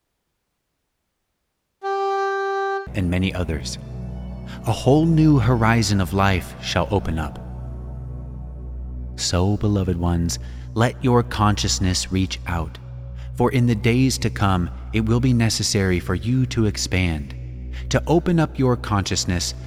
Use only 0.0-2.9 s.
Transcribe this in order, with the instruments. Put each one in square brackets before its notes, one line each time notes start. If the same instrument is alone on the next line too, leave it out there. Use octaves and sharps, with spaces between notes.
[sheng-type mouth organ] G4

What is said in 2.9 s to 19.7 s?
and many others. A whole new horizon of life shall open up. So, beloved ones, let your consciousness reach out, for in the days to come it will be necessary for you to expand, to open up your consciousness